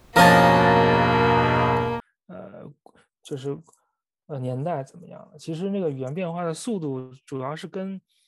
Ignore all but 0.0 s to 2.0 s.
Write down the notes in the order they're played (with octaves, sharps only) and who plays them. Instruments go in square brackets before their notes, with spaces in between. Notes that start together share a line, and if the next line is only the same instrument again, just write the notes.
[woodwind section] E2 G2 B2 [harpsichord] F3 C#4 [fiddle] A#3 [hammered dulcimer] A#4 A5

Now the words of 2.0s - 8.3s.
呃就是。呃，年代怎么样了？其实那个语言变化的速度，主要是跟